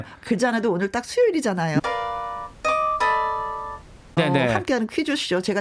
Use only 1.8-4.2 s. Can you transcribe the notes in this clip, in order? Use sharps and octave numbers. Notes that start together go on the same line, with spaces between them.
A#4 B4 D5 F5
D#5 D6
A4 D5 D#5 B5